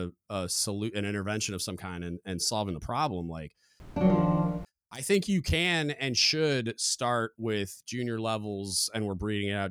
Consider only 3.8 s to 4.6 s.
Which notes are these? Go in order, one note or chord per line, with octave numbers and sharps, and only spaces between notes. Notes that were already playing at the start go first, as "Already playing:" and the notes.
D#3 F3 F#3 D4